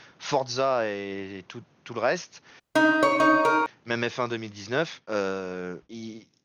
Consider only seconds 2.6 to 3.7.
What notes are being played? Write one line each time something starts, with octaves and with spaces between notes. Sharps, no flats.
D#4
C#5
D#4
A#4